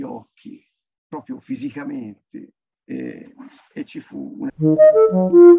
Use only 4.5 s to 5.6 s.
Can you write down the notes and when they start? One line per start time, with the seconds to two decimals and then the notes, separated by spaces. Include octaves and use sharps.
4.59 D#3
4.77 D#5
4.94 A4
5.11 F#3
5.31 F4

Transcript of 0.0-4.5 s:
occhi proprio fisicamente eh, e ci fu un